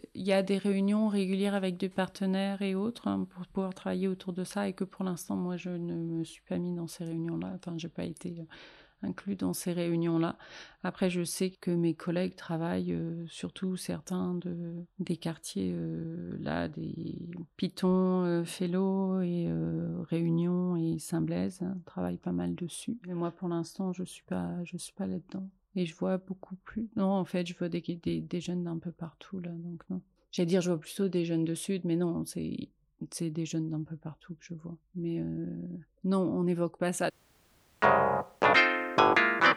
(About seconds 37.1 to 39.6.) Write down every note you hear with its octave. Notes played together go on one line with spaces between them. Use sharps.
C2 F#2 C#3 G#3
B1 G2 C#3 D4
C4 D#4 F4 A4 C5 G5
G1 A2 D3 G#5
G#3 A#3 E4 F4
E3 F#3 B3 C4 D5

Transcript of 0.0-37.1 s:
il y a des réunions régulières avec des partenaires et autres hein, pour pouvoir travailler autour de ça, et que pour l'instant, moi, je ne me suis pas mis dans ces réunions-là. Enfin, j'ai pas été inclus dans ces réunions-là. Après, je sais que mes collègues travaillent, euh, surtout certains de des quartiers euh, là, des Pitons, euh, et euh, Réunion et Saint-Blaise, hein, travaillent pas mal dessus. Mais moi, pour l'instant, je suis pas, je suis pas là-dedans. Et je vois beaucoup plus. Non, en fait, je vois des, des, des jeunes d'un peu partout là, donc non. J'allais dire, je vois plutôt des jeunes de Sud, mais non, c'est c'est des jeunes d'un peu partout que je vois. Mais euh, non, on n'évoque pas ça.